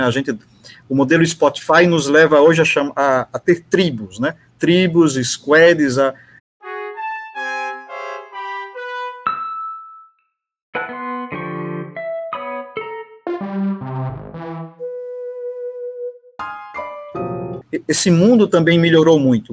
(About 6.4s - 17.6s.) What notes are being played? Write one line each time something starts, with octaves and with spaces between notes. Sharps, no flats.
F#4 G#4
A5
C4 G4 G#5
G4 G#4 C5 C#5 E5 F5
G4 B5
B4
E6
E4 B4 F#5 A5 F#6
B3 C6
D3 F3 G4 C#6
E5
B3 C#5 B5 D#6
A4 A#5
F4
G3
C3
G#1
E3
B4
G#5 C6 D#6 F6
D5 B5 D6 C7
D#1 C3 F3 F#3 D#6